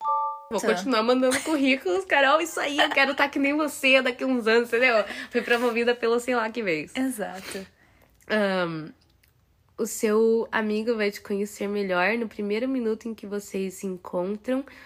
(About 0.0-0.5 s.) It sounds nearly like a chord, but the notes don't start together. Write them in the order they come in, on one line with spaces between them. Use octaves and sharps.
A5 D6 C#5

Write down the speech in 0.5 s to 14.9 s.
Vou continuar mandando currículos, Carol, isso aí, eu quero estar que nem você daqui uns anos, entendeu? Fui promovida pelo sei lá que vez. Exato. Ahn, o seu amigo vai te conhecer melhor no primeiro minuto em que vocês se encontram